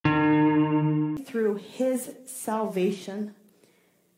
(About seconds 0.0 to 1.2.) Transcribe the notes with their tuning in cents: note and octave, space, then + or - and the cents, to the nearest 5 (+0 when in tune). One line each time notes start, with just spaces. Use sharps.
D#3 -35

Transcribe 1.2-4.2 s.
through his salvation.